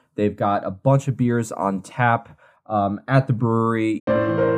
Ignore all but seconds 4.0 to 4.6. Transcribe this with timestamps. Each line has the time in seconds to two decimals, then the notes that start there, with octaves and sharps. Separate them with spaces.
4.07 A2 C5 D5
4.27 E3
4.37 A#4 C5